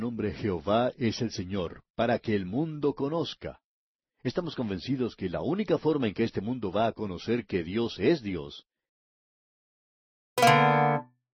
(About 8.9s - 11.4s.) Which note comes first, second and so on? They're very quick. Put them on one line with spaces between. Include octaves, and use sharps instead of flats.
B3 A#3 D3